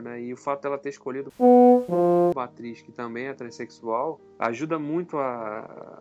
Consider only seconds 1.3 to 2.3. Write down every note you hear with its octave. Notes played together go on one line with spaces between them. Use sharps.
B3
F3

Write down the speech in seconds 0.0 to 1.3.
né? E o fato dela ter escolhido